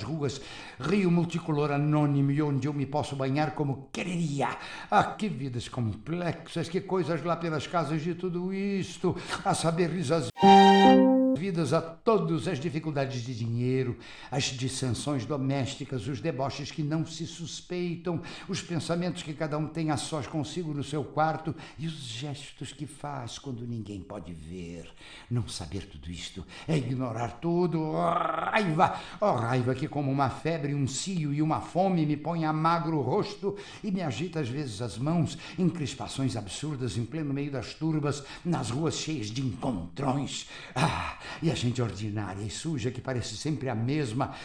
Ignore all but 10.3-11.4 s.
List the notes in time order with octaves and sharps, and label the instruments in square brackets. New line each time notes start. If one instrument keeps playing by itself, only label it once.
[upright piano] G3 [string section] G5 A#5
[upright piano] C4